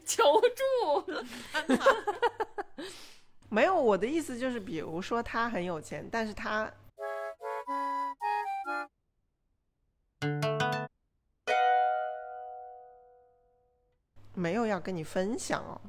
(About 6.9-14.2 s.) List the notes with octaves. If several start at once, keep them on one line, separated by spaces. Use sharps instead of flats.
G#4 C#5 E5
A4 B4 C#5 F5
C#4 B5
G#4 G#5 A#5
G5
D4 F4 G#5 F6
D3
A3
B3
A5
B4 D#5 F5 F#5